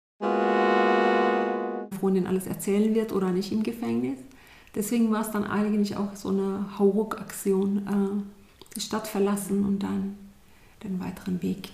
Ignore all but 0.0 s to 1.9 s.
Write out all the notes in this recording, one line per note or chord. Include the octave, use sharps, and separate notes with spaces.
G#3 A#3 B3 F4 F#4